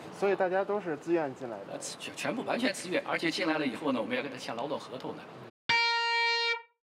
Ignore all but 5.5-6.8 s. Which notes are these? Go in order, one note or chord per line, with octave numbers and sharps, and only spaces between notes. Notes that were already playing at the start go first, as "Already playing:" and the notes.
A#4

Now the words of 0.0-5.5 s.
所以大家都是自愿进来的，全全部完全自愿，而且进来了以后呢，我们要跟他签劳动合同的，